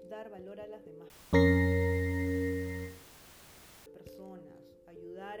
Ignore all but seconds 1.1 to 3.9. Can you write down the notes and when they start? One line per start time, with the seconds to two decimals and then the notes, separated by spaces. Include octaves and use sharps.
1.33 F2 C#4 A#4 A#6 C7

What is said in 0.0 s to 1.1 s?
dar valor a las demás